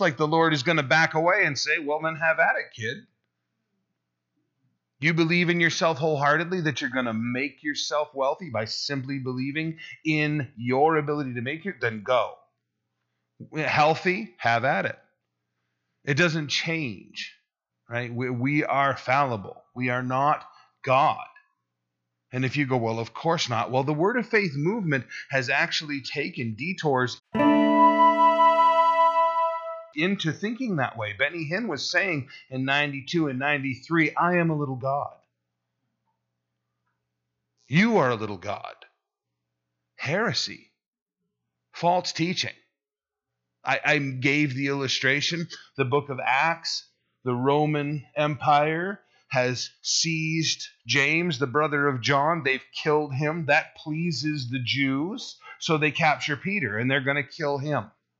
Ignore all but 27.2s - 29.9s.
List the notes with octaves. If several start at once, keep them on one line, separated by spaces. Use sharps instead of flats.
A3 D4 E5 B5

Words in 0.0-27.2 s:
like the Lord is going to back away and say, well, then have at it, kid. You believe in yourself wholeheartedly that you're going to make yourself wealthy by simply believing in your ability to make it? Then go. Healthy, have at it. It doesn't change, right? We, we are fallible. We are not God. And if you go, well, of course not. Well, the Word of Faith movement has actually taken detours